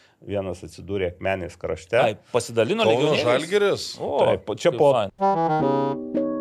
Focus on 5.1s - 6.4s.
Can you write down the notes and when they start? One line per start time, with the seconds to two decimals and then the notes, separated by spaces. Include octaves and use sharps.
5.21 G3
5.34 E3
5.47 D#3
5.60 C#3 B3 D#4 G4 C#5
6.14 B3 D#4 G4 C#5